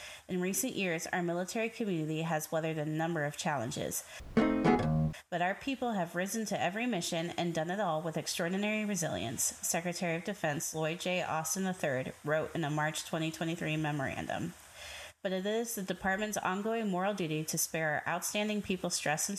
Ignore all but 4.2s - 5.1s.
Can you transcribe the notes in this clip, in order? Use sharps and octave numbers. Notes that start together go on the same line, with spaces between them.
A3 B3 C4 D#4
E3 G#3 A3 B3 F#4 G#4
D#2 G#2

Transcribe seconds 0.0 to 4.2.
In recent years, our military community has weathered a number of challenges,